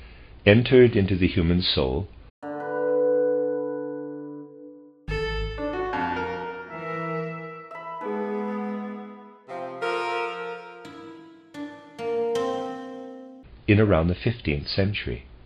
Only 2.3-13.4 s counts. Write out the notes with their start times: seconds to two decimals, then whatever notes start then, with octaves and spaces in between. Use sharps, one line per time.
2.42 D3
2.60 B4
5.08 G#1 A4
5.58 D4
5.73 F#4
5.93 F2
6.16 A#4
6.69 E3 A#4 E5
7.71 E5 B5
8.01 G#3 B3 D#4 G#4 B4
9.48 C3 F3 C4
9.81 F3 A4 A#4
10.85 E4
11.54 D4
11.98 A#3
12.35 C4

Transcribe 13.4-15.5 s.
in around the 15th century,